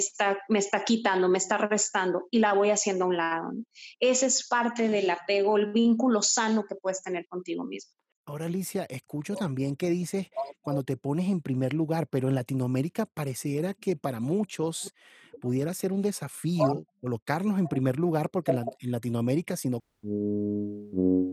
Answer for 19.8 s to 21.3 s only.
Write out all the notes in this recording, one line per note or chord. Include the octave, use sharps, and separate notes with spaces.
G#2
F#2